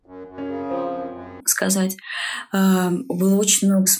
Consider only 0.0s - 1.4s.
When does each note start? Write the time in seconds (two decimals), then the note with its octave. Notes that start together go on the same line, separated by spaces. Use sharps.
0.06 F#2
0.27 F#2
0.38 C#4
0.48 C#3
0.69 F3 C4
0.91 F#2
1.12 F#2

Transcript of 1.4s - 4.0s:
сказать. А, Было очень много с